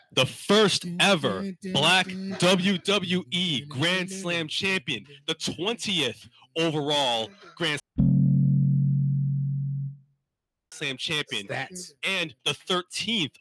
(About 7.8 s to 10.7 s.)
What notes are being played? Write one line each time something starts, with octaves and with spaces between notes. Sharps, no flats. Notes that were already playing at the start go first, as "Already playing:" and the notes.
C#3 F#3 A3 C4